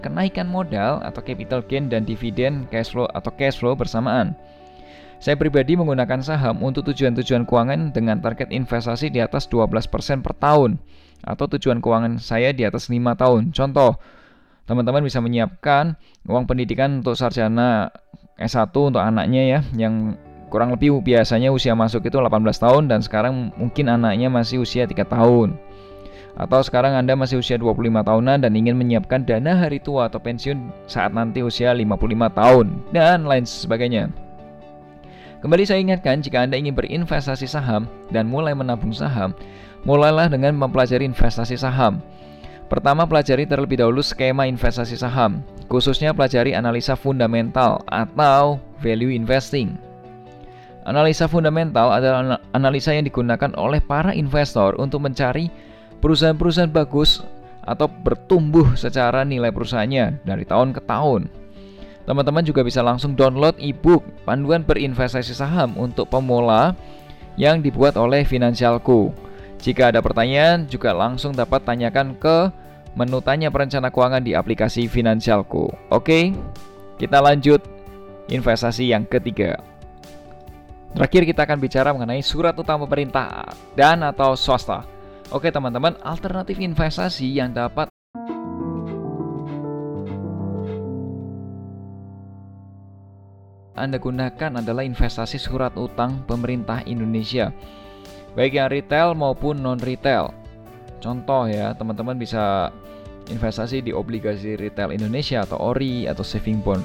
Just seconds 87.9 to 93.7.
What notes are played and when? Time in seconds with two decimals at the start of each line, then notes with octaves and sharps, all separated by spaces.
88.15 A#3
88.29 E4
88.44 F2
88.60 E3
88.74 A3
88.90 G4
89.04 D3
89.20 E4
89.35 D3
89.50 D4
89.64 A4
89.79 A4
89.94 G2
90.10 G2
90.24 E3
90.39 G2
90.54 A4
90.69 A4
90.84 C3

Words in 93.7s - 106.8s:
Anda gunakan adalah investasi surat utang pemerintah Indonesia baik yang retail maupun non retail. Contoh ya, teman-teman bisa investasi di obligasi retail Indonesia atau ORI atau saving bond